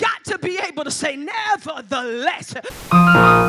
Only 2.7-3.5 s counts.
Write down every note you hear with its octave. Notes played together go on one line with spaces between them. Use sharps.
F3 D#6
F6
A#1
D#6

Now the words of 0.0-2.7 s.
got to be able to say, nevertheless.